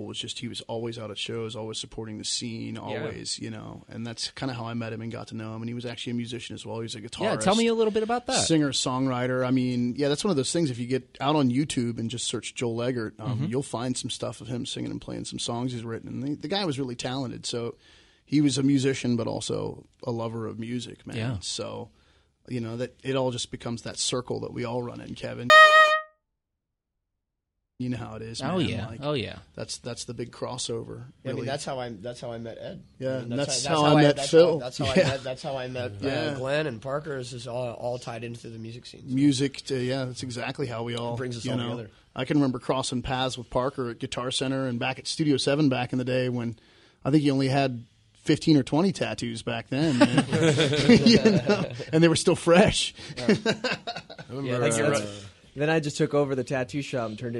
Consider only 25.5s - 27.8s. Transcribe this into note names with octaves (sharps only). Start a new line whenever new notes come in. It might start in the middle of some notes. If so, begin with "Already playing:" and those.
Already playing: D#5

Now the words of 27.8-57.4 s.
You know how it is. Oh, yeah. Like, Oh, yeah. That's that's the big crossover. I mean, that's how I that's how I met Ed. Yeah, I mean, and that's how I met that's Phil. How, that's how I met. That's how I met Yeah. uh, Glenn and Parker. Is is all, all tied into the music scene. So. music to yeah that's exactly how we all brings us you all know. together. i can remember crossing paths with parker at guitar center and back at studio 7 back in the day when i think he only had 15 or 20 tattoos back then. You know? and they were still fresh I remember, that's- uh, that's- Then I just took over the tattoo shop and turned it